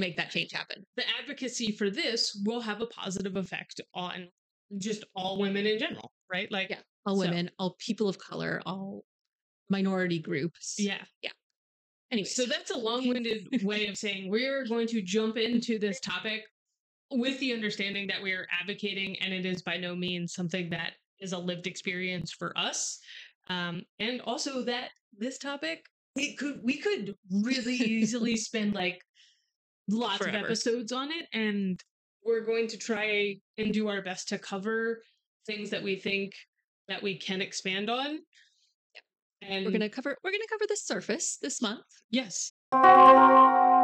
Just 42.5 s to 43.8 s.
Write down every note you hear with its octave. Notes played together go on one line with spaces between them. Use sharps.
C4
F#4
C4
C4
A#4